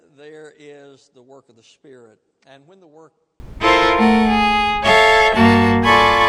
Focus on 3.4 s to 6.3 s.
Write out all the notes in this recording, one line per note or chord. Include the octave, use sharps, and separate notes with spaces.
E4 F4 A4 A#4 C5
A3 A#4 F#5
G#4
A4 C#5 E5 F5
G2 A#3 F#4 A5
F4 A4 D5 G#5 B5 C#6